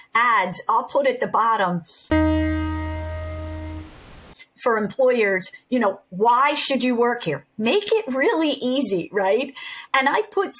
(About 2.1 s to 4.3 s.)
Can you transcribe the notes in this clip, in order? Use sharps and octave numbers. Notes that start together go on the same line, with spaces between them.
E2 D#4 C7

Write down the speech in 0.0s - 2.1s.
ads i'll put at the bottom